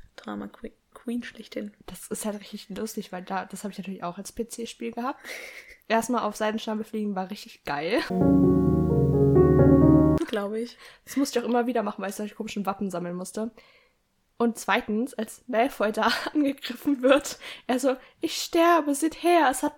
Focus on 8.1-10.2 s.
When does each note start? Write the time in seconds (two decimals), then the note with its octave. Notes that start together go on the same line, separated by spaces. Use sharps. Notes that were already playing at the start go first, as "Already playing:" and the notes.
Already playing: F#3 A#3
8.20 D#2 C#4
8.43 D#2 F#4
8.66 D#2
8.90 C#3 A#4
9.13 C#3 G#4
9.35 D#2 F#4
9.59 D#2 C#4
9.81 D#2 D#4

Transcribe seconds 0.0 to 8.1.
Drama Que- Queen schlechthin. das ist halt richtig lustig, weil da, das habe ich natürlich auch als PC-Spiel gehabt. Erstmal auf Seidenschnabel fliegen war richtig geil.